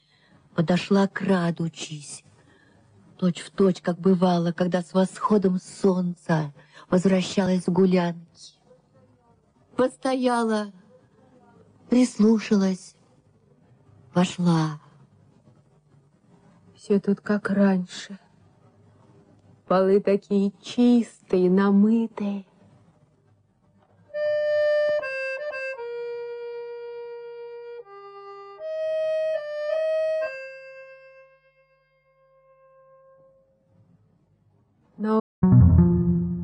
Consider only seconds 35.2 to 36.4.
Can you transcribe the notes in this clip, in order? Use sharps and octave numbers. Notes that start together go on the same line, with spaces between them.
F#3
B2
F2
E2
F3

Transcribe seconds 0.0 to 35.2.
подошла к радучись, точь в точь, как бывало, когда с восходом солнца возвращалась с гулянки. Постояла, прислушалась, вошла. Все тут как раньше. Полы такие чистые, намытые. На